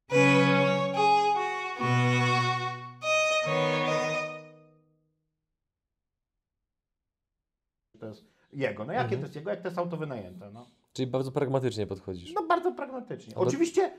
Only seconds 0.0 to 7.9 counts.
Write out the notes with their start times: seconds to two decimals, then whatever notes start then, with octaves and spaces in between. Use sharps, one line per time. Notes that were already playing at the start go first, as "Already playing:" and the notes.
0.11 C#3 F#3 C#4 B4
0.52 C#5
0.94 G#4
1.36 F#4
1.77 B2 B3 F#4
3.03 D#5
3.45 D#3 B3 C#5
3.86 D#5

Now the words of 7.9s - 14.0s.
to jest jego. No jakie to jest jego, jak to jest auto wynajęte, no. Czyli bardzo pragmatycznie podchodzisz. No bardzo pragmatycznie. to- Oczywiście,